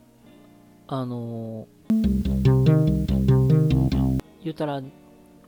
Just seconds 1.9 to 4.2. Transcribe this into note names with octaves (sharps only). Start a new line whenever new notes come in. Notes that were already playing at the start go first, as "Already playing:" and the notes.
Already playing: A3
C2
C2
C3
D#3
C2
C2
C3
D#3
C2
C2